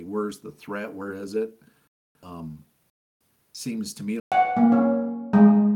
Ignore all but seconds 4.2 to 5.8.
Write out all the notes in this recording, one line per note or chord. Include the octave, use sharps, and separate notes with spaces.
F#5
A#3
C#4
G#3